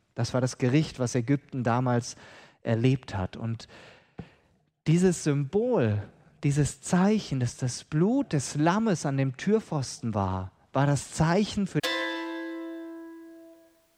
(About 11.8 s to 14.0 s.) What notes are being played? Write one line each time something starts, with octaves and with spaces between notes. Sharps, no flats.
E4 C5 A5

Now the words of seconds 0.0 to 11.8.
Das war das Gericht, was Ägypten damals erlebt hat. Und dieses Symbol, dieses Zeichen, dass das Blut des Lammes an dem Türpfosten war, war das Zeichen für